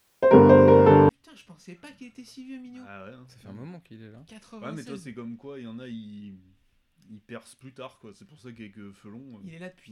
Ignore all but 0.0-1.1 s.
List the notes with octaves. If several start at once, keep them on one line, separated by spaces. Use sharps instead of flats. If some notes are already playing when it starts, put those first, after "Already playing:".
C5
G1 G2 D3 G3 A#4
C5
A#4
D3 G3 A4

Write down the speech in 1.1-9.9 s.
Putain, je pensais pas qu'il était si vieux, Mignot. ah ouais. hein. Ça fait un moment qu'il est là. 96. Ouais, mais toi, c'est comme quoi, il y en a, ils, ils percent plus tard, quoi. C'est pour ça qu'avec Felon, euh, Il est là depuis.